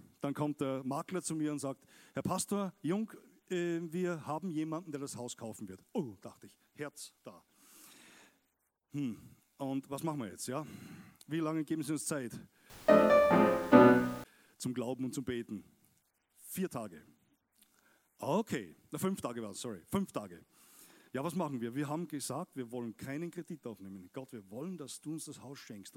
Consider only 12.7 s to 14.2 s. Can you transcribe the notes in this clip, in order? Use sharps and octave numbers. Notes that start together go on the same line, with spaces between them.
F3 A3 D4 D#5
D5
A2 F3 G#3 C4
B2 F#3 B3 D4